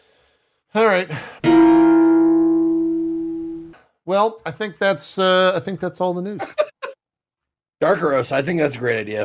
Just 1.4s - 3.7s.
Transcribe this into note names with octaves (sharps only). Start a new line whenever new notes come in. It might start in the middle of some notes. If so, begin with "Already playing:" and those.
E3 F4 A#4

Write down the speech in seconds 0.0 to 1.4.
All right.